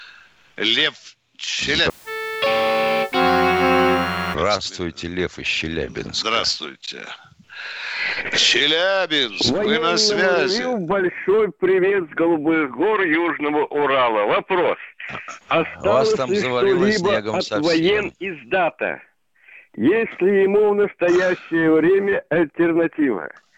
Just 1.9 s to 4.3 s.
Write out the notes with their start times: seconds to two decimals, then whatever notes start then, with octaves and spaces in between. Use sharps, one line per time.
2.06 A4
2.44 G4 C#5
3.14 F2 F#3 C4 F#4 F6
3.60 C4